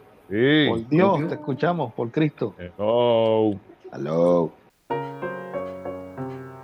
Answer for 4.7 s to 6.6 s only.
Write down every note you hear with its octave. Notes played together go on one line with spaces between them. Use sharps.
C#3 A#4
F#3 C5
F#2 C#5
F#2 C#5
C3